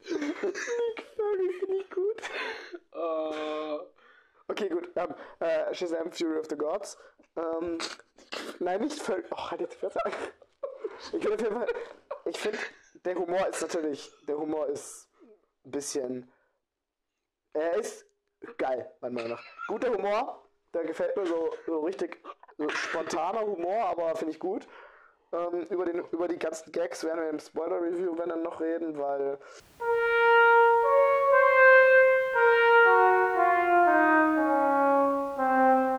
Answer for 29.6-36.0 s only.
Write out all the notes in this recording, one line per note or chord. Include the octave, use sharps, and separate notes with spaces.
A#4
C#5
C5
A#4
F#4
F4
D#4
C#4
C4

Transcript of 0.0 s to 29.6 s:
Nick Fury finde ich gut. Oh. Okay, gut. Ähm, äh, Shazam Fury of the Gods. Ähm, nein, nicht Fury. Oh, halt jetzt Fresse. Ich finde auf. Ich finde, der Humor ist natürlich. Der Humor ist ein bisschen. Er ist geil, meiner Meinung nach. Guter Humor. Der gefällt mir so, so richtig so spontaner Humor, aber finde ich gut. Ähm, über, den, über die ganzen Gags werden wir im Spoiler-Review wenn dann noch reden, weil